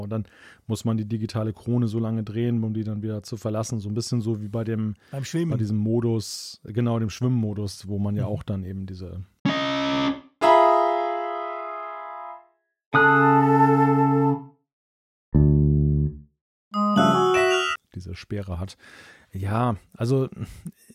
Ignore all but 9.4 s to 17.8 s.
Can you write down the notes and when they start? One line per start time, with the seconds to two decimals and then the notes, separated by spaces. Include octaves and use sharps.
9.46 C#4 D#5
10.41 F4 G#4 E5 A#5 B5
12.94 C#3 A4 A5 D#6 F#6
15.35 D2
16.74 G#3 D#6
16.96 G2 C#3 F3 A3 E6 F#6 F#7
17.14 F#4 G#5
17.34 E5 A#6 B6 D7 E7
17.51 F6 F#6 F7